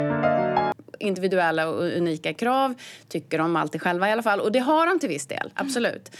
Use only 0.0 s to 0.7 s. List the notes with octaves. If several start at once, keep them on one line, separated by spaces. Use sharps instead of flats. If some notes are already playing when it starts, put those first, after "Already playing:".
Already playing: D3 D5 E5
A#3
D#5 F5
F#3
G#5